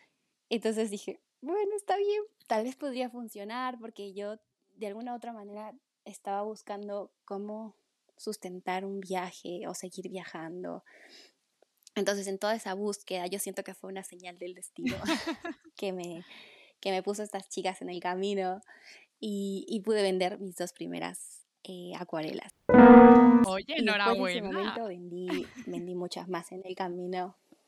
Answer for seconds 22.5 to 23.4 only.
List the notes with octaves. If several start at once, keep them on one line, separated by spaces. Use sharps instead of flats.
A#3 B3 B4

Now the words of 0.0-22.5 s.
Entonces dije, bueno, está bien, tal vez podría funcionar porque yo de alguna u otra manera estaba buscando cómo sustentar un viaje o seguir viajando. Entonces, en toda esa búsqueda, yo siento que fue una señal del destino que, me, que me puso estas chicas en el camino y, pude vender mis dos primeras eh, acuarelas.